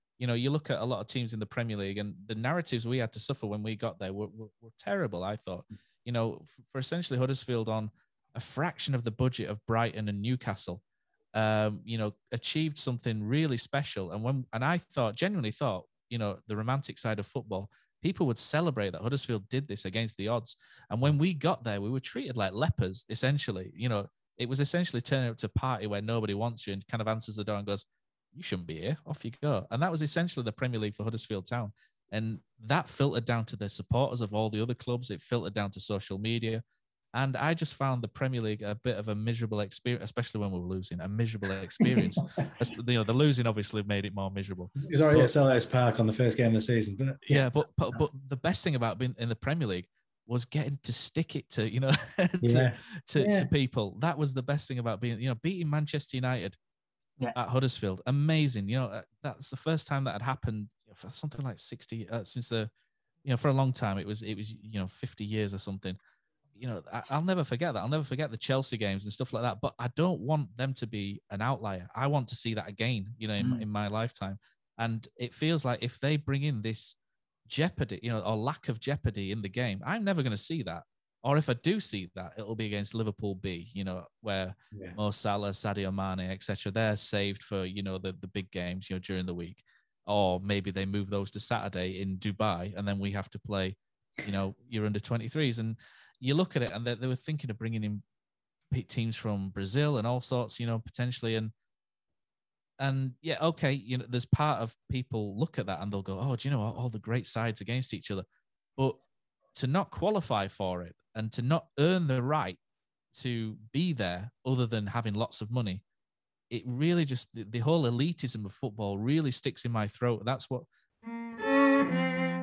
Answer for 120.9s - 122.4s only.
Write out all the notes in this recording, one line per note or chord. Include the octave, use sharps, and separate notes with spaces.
A#3
C#4 A4
F3 C4